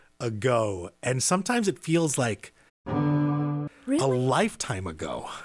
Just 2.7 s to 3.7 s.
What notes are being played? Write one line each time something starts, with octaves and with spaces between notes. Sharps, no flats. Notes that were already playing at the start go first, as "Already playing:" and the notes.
D3 B3